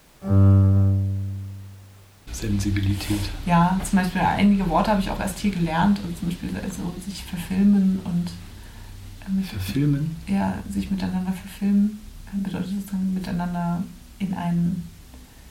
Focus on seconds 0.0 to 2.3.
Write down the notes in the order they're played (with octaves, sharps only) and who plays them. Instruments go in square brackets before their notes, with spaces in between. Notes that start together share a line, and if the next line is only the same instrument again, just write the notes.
[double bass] G2